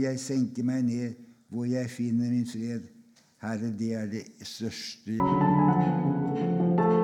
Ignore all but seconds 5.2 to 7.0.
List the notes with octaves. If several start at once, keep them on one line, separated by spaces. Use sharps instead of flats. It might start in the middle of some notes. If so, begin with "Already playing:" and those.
Already playing: C#3 F#3 B5
D3
A5
D3
G#5
F3 F#5
B3
C#3
A3
F3
F3
A3 A5